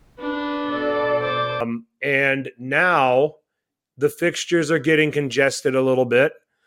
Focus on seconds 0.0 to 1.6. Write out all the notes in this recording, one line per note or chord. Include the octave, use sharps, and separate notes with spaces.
D4 B4
B2 A4 D5
C5 D6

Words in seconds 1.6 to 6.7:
Um, and now the fixtures are getting congested a little bit.